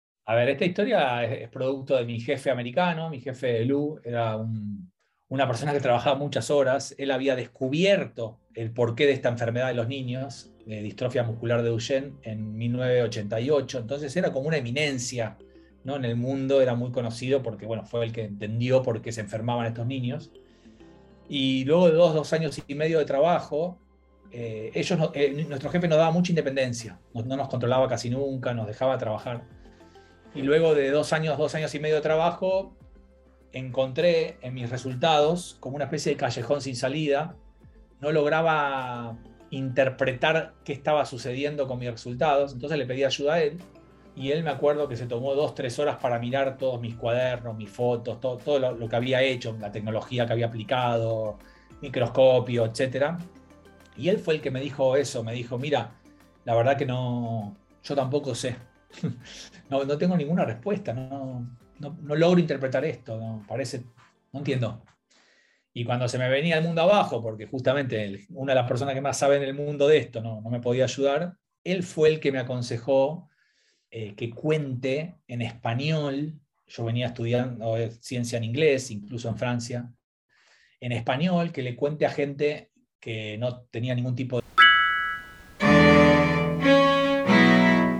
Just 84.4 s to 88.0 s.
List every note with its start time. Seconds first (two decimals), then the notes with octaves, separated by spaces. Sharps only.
84.58 E6 F#6 G#6 B6 C#7 F#7
85.62 E2 D3 G#3 D5
86.62 C#4
87.26 B2 F#3 G#3 D#4 E4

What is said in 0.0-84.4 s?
A ver, esta historia es, producto de mi jefe americano, mi jefe Lou, era una persona que trabajaba muchas horas, él había descubierto el porqué de esta enfermedad de los niños, de distrofia muscular de Duchenne, en 1988, entonces era como una eminencia ¿no? En el mundo era muy conocido porque, bueno, fue el que entendió por qué se enfermaban estos niños. Y luego de dos, dos años y medio de trabajo, eh, ellos, eh, nuestro jefe nos daba mucha independencia, no, nos controlaba casi nunca, nos dejaba trabajar. Y luego de dos años, dos años y medio de trabajo, encontré en mis resultados como una especie de callejón sin salida. No lograba interpretar qué estaba sucediendo con mis resultados, entonces le pedí ayuda a él y él me acuerdo que se tomó dos, tres horas para mirar todos mis cuadernos, mis fotos, todo, todo lo, que había hecho, la tecnología que había aplicado, microscopio, etc. Y él fue el que me dijo eso, me dijo, mira, la verdad que no, yo tampoco sé, no, no, tengo ninguna respuesta, no, no, logro interpretar esto, no, parece, no entiendo. Y cuando se me venía el mundo abajo, porque justamente una de las personas que más sabe en el mundo de esto no, me podía ayudar, él fue el que me aconsejó eh, que cuente en español, yo venía estudiando ciencia en inglés, incluso en Francia, en español, que le cuente a gente que no tenía ningún tipo